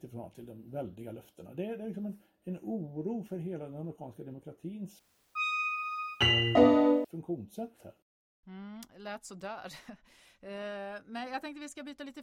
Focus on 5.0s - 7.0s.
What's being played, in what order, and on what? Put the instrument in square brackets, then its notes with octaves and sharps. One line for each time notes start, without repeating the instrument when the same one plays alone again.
[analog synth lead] D#6
[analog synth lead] A#2 [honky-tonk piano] B6 F7 F#7
[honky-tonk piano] B3 D#5 [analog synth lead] D4